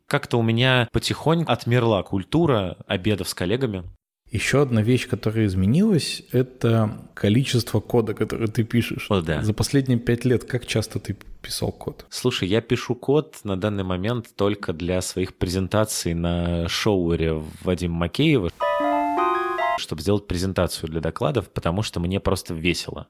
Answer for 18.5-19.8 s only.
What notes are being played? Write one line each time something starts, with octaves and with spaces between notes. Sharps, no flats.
D5 E5 B5 D#6
D4 F5
A5
F4 F#4 G5 C6 D#6 F#6
G#6
E5 F5 G#5 A#5 C6